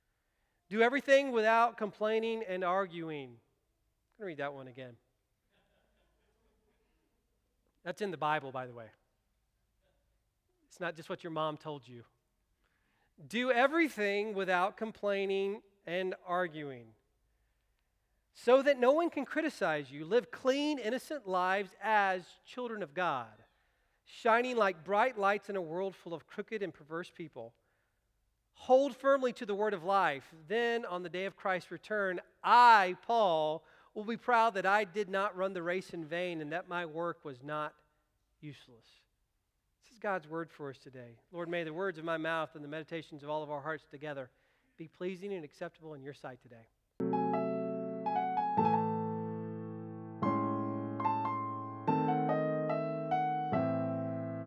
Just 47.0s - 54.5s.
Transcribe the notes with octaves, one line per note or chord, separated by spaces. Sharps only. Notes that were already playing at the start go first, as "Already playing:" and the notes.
Already playing: C3 F#3 A3
G#5
E5
G#5
F#5
G#5
A2 E3 A3 A5
G#5
A5
A2 G#3 C#4 C6
C6
A5
C6
D#3 A3 C4 A5
F#5
D#5
E5
F#5
A2 E3 C4 E5